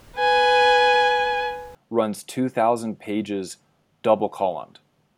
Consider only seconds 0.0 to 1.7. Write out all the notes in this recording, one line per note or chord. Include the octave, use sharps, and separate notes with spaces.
B4 G#5